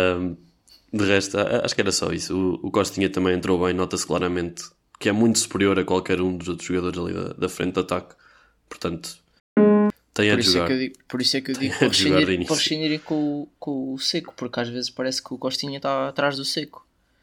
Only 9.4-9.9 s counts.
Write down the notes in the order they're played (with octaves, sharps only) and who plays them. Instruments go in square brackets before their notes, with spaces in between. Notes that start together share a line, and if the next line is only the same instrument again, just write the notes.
[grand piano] G#3